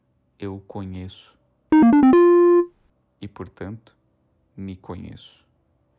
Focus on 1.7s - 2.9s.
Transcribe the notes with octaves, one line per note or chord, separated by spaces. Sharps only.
D#4
A#3
D4
C4
F4